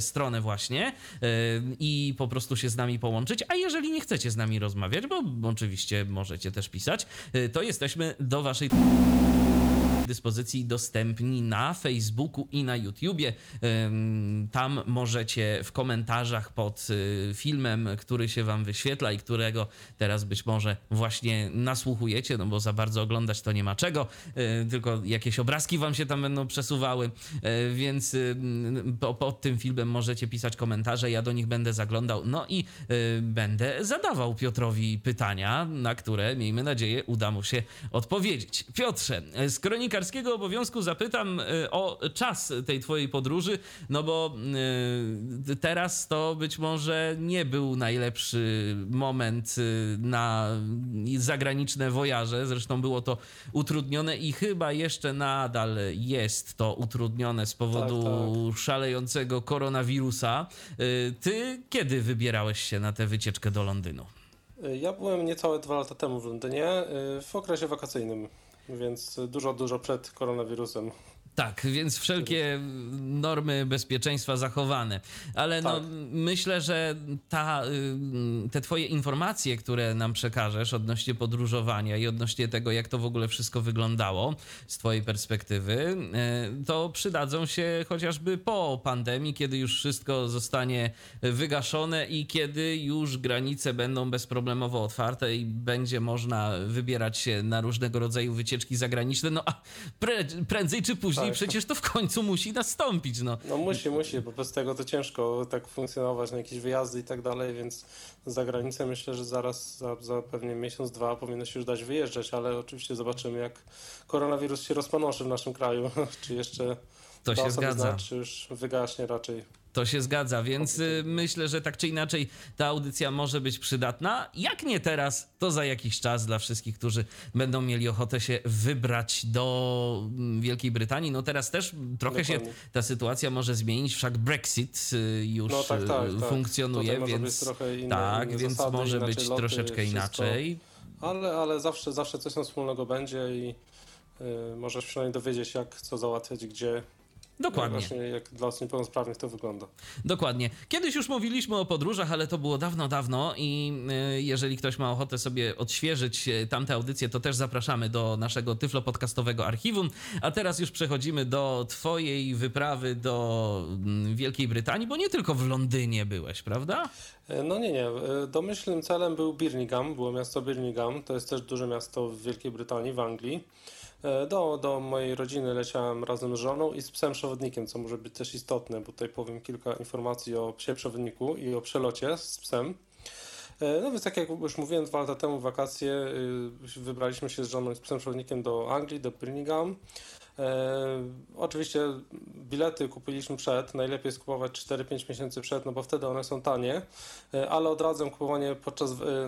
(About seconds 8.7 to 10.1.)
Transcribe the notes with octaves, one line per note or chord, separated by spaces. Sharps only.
C2 F#3 B3 C4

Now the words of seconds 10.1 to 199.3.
dyspozycji dostępni na Facebooku i na YouTubie. Tam możecie w komentarzach pod y, filmem, który się Wam wyświetla i którego teraz być może właśnie nasłuchujecie, no bo za bardzo oglądać to nie ma czego, y, tylko jakieś obrazki Wam się tam będą przesuwały, y, więc pod tym filmem możecie pisać komentarze, ja do nich będę zaglądał, no i będę zadawał Piotrowi pytania, na które miejmy nadzieję uda mu się odpowiedzieć. Piotr, Piotrze, z kronikarskiego obowiązku zapytam e, o czas tej twojej podróży, no bo e, teraz to być może nie był najlepszy moment e, na zagraniczne wojaże. Zresztą było to utrudnione i chyba jeszcze nadal jest to utrudnione z powodu tak, tak. szalejącego koronawirusa. Ty kiedy wybierałeś się na tę wycieczkę do Londynu? Ja byłem niecałe dwa lata temu w Londynie w okresie wakacyjnym więc dużo, dużo przed koronawirusem. Tak, więc wszelkie normy bezpieczeństwa zachowane. Ale no, tak. myślę, że ta, y, te twoje informacje, które nam przekażesz odnośnie podróżowania i odnośnie tego, jak to w ogóle wszystko wyglądało z twojej perspektywy, y, to przydadzą się chociażby po pandemii, kiedy już wszystko zostanie wygaszone i kiedy już granice będą bezproblemowo otwarte i będzie można wybierać się na różnego rodzaju wycieczki zagraniczne. No a pre, prędzej czy później tak. przecież to w końcu musi nastąpić. No, no musi, musi, bo bez tego to ciężko tak funkcjonować na jakieś wyjazdy i tak dalej, więc za granicę myślę, że zaraz, za, za pewnie miesiąc, dwa powinno się już dać wyjeżdżać, ale oczywiście zobaczymy jak koronawirus się rozpanoszy w naszym kraju, czy jeszcze to się zgadza. Znać, czy już wygaśnie raczej. To się zgadza, więc y, myślę, że tak czy inaczej ta audycja może być przydatna. Jak nie teraz, to za jakiś czas dla wszystkich, którzy będą mieli ochotę się wybrać do mm, Wielkiej Brytanii. No teraz też trochę Dokładnie. się ta sytuacja może zmienić, wszak Brexit y, już no, tak, tak, y, tak. funkcjonuje, tak. więc inne, tak, inne więc zasady, może być loty, troszeczkę wszystko. inaczej. Ale, ale zawsze, zawsze coś tam wspólnego będzie i y, możesz przynajmniej dowiedzieć, jak co załatwiać, gdzie Dokładnie. Właśnie jak dla osób niepełnosprawnych to wygląda. Dokładnie. Kiedyś już mówiliśmy o podróżach, ale to było dawno, dawno i y, jeżeli ktoś ma ochotę sobie odświeżyć y, tamte audycje, to też zapraszamy do naszego Tyflo Podcastowego Archiwum. A teraz już przechodzimy do twojej wyprawy do mm, Wielkiej Brytanii, bo nie tylko w Londynie byłeś, prawda? E, no nie, nie. E, domyślnym celem był Birmingham, było miasto Birmingham. To jest też duże miasto w Wielkiej Brytanii, w Anglii. E, do, do mojej rodziny leciałem razem z żoną i z psem przewodnikiem, co może być też istotne, bo tutaj powiem kilka informacji o psie przewodniku i o przelocie z psem. E, no więc tak jak już mówiłem dwa lata temu wakacje, y, wybraliśmy się z żoną i z psem przewodnikiem do Anglii, do Birmingham. E, oczywiście bilety kupiliśmy przed, najlepiej skupować 4-5 miesięcy przed, no bo wtedy one są tanie, e, ale odradzam kupowanie podczas, e,